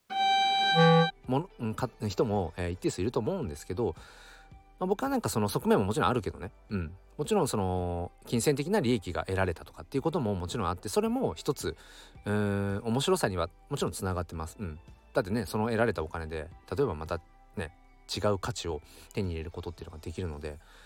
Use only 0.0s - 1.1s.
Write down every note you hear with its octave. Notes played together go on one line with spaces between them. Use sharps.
G5
E3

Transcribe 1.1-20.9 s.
もの人も、えー、一定数いると思うんですけど、まあ、僕はなんかその側面ももちろんあるけどね、うん、もちろんその金銭的な利益が得られたとかっていうことももちろんあってそれも一つうーん面白さにはもちろんつながってます、うん、だってねその得られたお金で例えばまたね違う価値を手に入れることっていうのができるので